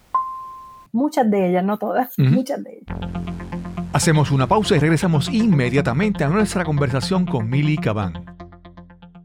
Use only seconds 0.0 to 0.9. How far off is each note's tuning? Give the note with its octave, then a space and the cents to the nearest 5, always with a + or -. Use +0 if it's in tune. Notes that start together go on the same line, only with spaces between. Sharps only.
C6 +0